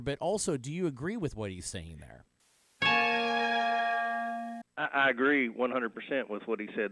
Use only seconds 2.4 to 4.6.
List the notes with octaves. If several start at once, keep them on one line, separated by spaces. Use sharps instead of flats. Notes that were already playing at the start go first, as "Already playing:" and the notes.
A#3 A#4 C#5 G#5 A5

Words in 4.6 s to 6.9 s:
I, I agree 100% with what he said.